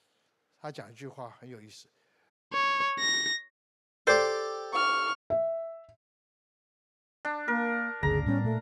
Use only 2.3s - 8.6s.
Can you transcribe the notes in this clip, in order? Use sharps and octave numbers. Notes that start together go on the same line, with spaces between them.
C#5
A#6
G4 A4 C5 D5
C#6 F6
E5
D4
A#3 A#4
G1 D2 C#3 G#4 A#5
A2 G3 B3 C#4
A#2 A3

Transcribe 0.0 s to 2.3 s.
他讲一句话很有意思：